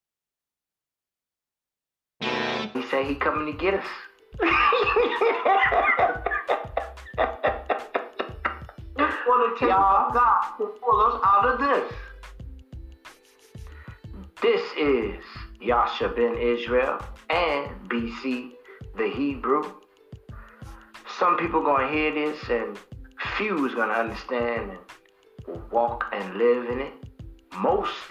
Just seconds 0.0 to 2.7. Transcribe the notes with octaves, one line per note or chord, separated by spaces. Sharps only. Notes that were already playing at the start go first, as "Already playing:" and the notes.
D#2 B2 A3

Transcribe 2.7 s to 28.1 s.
he said he coming to get us. It's going to take a God to pull us out of this. This is Yasha ben Israel and BC the Hebrew. Some people gonna hear this and few is gonna understand and walk and live in it. Most